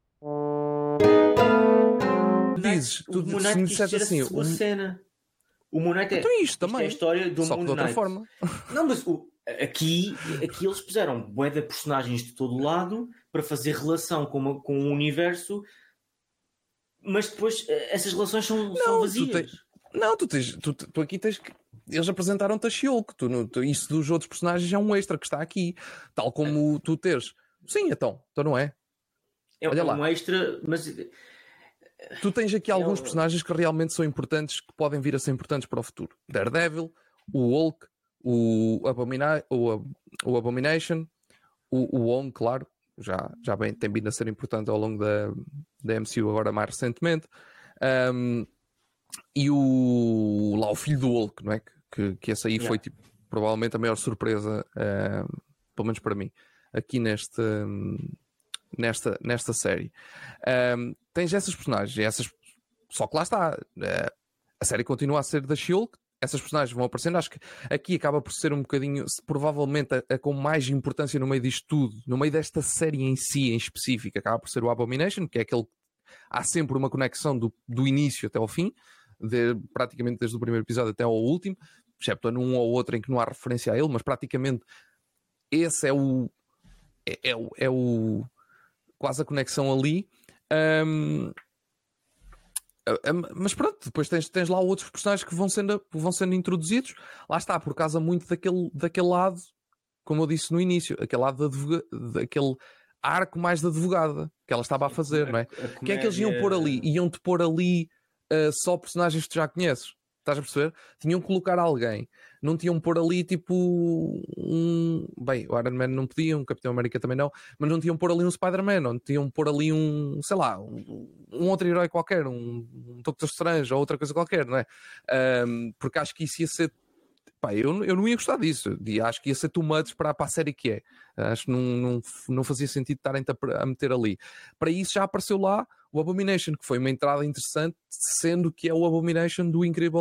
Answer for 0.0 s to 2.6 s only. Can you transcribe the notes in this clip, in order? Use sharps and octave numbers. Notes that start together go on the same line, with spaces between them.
D3
B3 D#4 G#4
A3 B3 B4 F5
F#3 G#3 C4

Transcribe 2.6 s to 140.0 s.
dizes, tu, o se me disseste assim, a sua cena. O Moon Knight é, então isto também. é a história do Só Moon que de outra forma. Não, mas o, aqui, aqui eles puseram bué de personagens de todo lado para fazer relação com, uma, com o universo, mas depois eh, essas relações são, não, são vazias. Tu tens, não, tu, tens, tu, tu aqui tens que eles apresentaram-te a Shiulk. Tu, tu, isso dos outros personagens é um extra que está aqui. Tal como tu teres Sim, então, então não é. É Olha um lá. extra, mas. Tu tens aqui é alguns personagens que realmente são importantes, que podem vir a ser importantes para o futuro. Daredevil, o Hulk, o, Abomina o, o Abomination, o, o Wong, claro, já, já bem, tem vindo a ser importante ao longo da, da MCU agora mais recentemente. Um, e o lá o filho do Hulk, não é? Que, que, esse aí yeah. foi tipo, provavelmente a maior surpresa, uh, pelo menos para mim aqui neste, nesta, nesta série. Um, tens essas personagens, essas... só que lá está. Uh, a série continua a ser da Shield, essas personagens vão aparecendo. Acho que aqui acaba por ser um bocadinho, provavelmente, a, a, com mais importância no meio disto tudo, no meio desta série em si, em específico, acaba por ser o Abomination, que é aquele. Há sempre uma conexão do, do início até ao fim, de, praticamente desde o primeiro episódio até ao último, excepto num ou outro em que não há referência a ele, mas praticamente esse é o, é, é, o, é o quase a conexão ali. Um, mas pronto, depois tens, tens lá outros personagens que vão sendo, vão sendo introduzidos. Lá está, por causa muito daquele, daquele lado, como eu disse no início, aquele lado advoga, daquele arco mais de advogada que ela estava a fazer, não é? O que é que eles iam pôr ali? Iam-te pôr ali uh, só personagens que tu já conheces. Estás a perceber? Tinham que colocar alguém. Não tinham pôr ali tipo um. Bem, o Iron Man não podia, um Capitão América também não, mas não tinham pôr ali um Spider-Man, não tinham pôr ali um, sei lá, um, um outro herói qualquer, um, um Doctor Strange ou outra coisa qualquer, não é? Um, porque acho que isso ia ser. Pá, eu, eu não ia gostar disso. E acho que ia ser too much para, para a série que é. Acho que não, não, não fazia sentido estarem a meter ali. Para isso já apareceu lá o Abomination, que foi uma entrada interessante, sendo que é o Abomination do Incrível